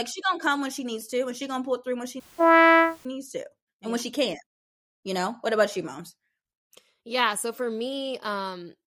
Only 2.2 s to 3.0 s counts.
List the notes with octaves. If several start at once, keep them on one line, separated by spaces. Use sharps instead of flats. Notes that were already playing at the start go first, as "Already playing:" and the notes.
E4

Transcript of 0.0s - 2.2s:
like she gonna come when she needs to and she gonna pull through when she